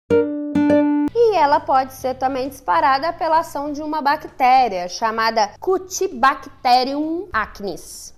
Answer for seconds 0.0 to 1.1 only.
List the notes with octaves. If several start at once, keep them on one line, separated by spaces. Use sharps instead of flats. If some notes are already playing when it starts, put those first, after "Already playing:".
D4 A#4
D4
D5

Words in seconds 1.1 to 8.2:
E ela pode ser também disparada pela ação de uma bactéria chamada Cutibacterium acnes.